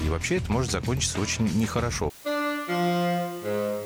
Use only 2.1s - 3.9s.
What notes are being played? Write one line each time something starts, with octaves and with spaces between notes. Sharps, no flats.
D4
F3
G#2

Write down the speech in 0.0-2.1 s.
И вообще это может закончиться очень нехорошо.